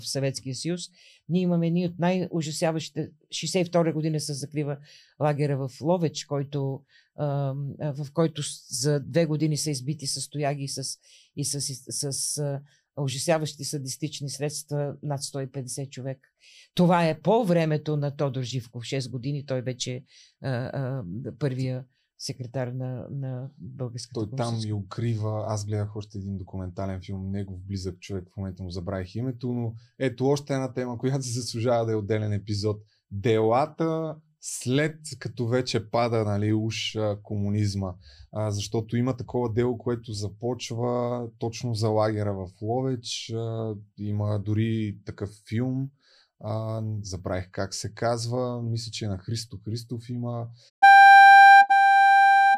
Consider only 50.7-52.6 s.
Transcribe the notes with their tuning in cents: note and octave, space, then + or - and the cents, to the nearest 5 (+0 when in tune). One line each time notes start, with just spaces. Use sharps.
G5 +15
G5 +10